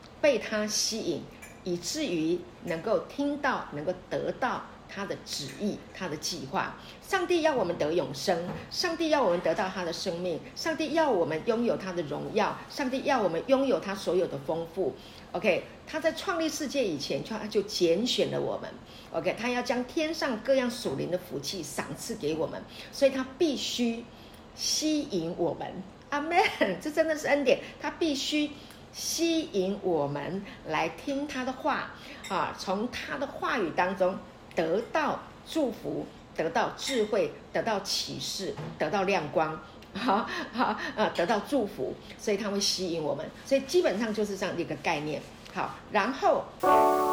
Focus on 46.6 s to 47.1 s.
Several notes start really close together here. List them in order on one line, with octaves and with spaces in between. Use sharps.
F#3 D4 F#4 A3